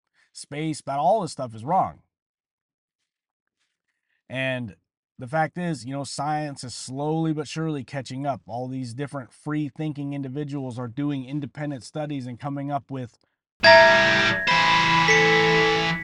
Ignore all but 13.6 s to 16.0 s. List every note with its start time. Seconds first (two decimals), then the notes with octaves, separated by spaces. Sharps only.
13.64 A2 G3 E5 A#5 G#6 A#6
14.48 E3 C5 B5
15.08 A4 B6 C#7